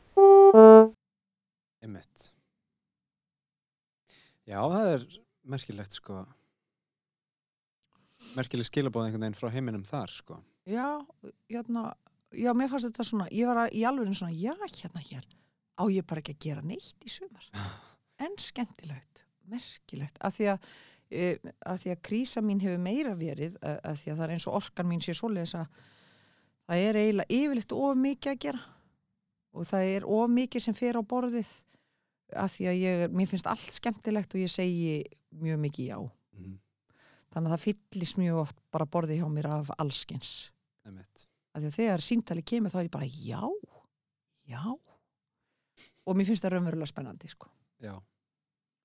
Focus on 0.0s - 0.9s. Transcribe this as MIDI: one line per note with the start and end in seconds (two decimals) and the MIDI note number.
0.18 0.53 67
0.54 0.80 57